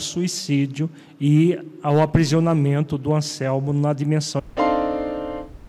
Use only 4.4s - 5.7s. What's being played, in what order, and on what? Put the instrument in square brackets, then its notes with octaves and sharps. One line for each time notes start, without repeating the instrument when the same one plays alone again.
[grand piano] C4 D4 D#4 A4 F5 C6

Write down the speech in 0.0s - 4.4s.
suicídio e ao aprisionamento do Anselmo na dimensão